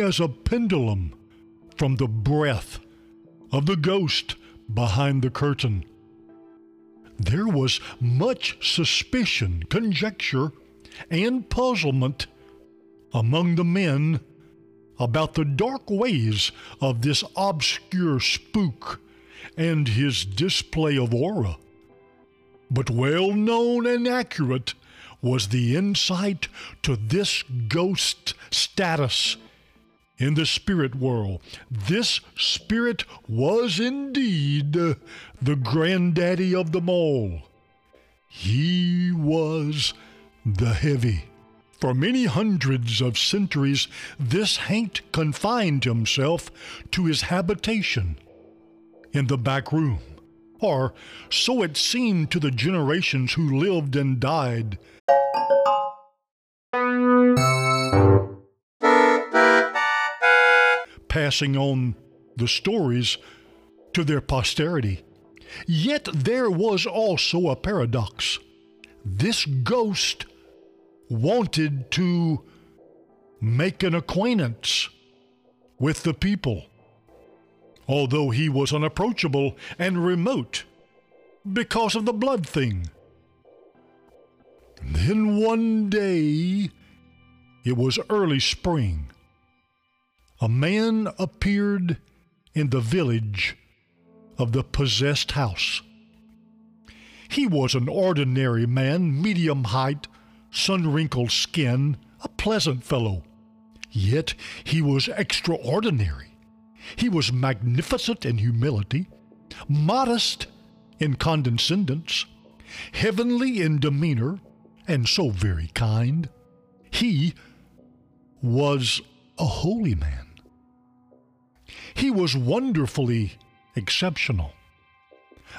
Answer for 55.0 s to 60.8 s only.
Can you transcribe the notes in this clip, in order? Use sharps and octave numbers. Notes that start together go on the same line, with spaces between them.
C#5 F5 G#5 B5
A5 B5
C#5
G#5 A#5 C6 D#6
B3
C3 E6 C#7
G2 A#2
B3 D4 A4 A#4 E5
A#3 E4 G4 A#4 B4
D5 F#5 A5 A#5
B4 F5 F#5 G#5